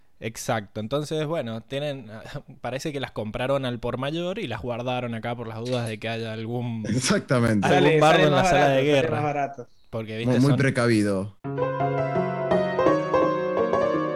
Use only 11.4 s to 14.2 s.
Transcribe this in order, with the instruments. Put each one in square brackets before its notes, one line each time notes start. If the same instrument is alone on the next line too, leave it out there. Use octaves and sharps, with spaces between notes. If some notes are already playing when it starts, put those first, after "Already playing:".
[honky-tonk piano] C#3
B4
C5
C#3 F5
E5
F#3 E5
F#3 D#5
C5
D#3 C#5
C5
D#3 C#5
A#3 C#5
C#5
D5
D#3